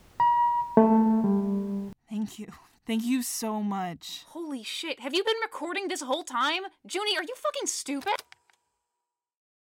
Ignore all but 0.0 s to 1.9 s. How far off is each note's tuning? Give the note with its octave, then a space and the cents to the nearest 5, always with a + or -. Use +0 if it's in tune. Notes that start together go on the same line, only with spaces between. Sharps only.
A#5 +45
A3 +10
G3 +25